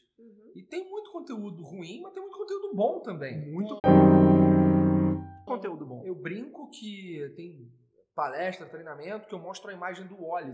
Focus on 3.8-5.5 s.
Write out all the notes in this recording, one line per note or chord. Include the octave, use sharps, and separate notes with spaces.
F#2 D#3 G3 C4 D#4 G5